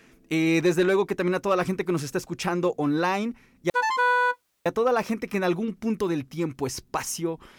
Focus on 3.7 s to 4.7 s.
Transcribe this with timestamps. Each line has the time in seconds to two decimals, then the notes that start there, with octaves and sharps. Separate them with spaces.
3.75 B4
3.82 A5
3.90 C6
3.98 B4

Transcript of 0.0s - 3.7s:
Eh, desde luego que también a toda la gente que nos está escuchando online y